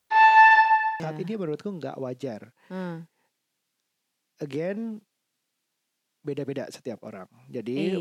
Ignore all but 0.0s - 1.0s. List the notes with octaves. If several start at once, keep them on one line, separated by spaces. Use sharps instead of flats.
A5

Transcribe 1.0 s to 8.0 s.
Saat ini menurutku nggak wajar. Hmm. Again beda-beda setiap orang. Jadi Iya.